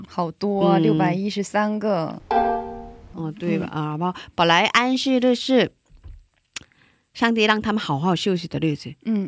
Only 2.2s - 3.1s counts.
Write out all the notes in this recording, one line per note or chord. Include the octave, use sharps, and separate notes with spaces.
A#3 G4 A5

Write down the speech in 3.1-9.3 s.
哦，对吧？啊，然后本来安息日是上帝让他们好好休息的日子，嗯？